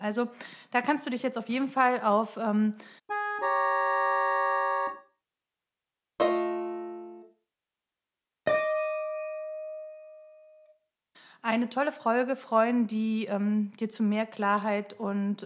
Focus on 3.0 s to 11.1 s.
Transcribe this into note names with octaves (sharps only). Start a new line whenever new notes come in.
G#4 G#5
G4 C#5 A#5
A3 F4 D#5
D#5 D6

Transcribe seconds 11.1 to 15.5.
eine tolle Folge freuen, die ähm, dir zu mehr Klarheit und